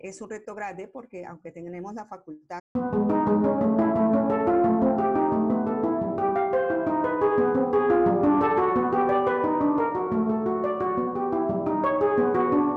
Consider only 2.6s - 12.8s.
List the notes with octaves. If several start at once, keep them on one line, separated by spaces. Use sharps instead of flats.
B3
G#3
D#4
G#3
C#4
A3
E4
A3
C#4
A4
F4
A3
C4
G4
D#4
A3
B3
A4
E4
G3
G4
F5
C5
E4
D#4
B4
G#4
B3
C4
G#4
F4
G3
D4
A4
F#4
B3
G4
D5
B4
D#4
D4
A#4
F#4
A3
A4
F#4
D5
F#4
B3
G4
E4
G3
D#4
C#5
G#4
B3
F#4
D4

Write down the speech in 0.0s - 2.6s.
es un reto grande porque aunque tenemos la facultad